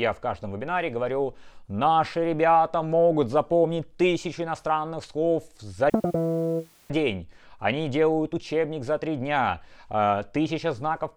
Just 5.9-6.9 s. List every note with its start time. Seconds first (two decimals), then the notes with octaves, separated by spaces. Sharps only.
5.94 A3
6.04 F3
6.14 E3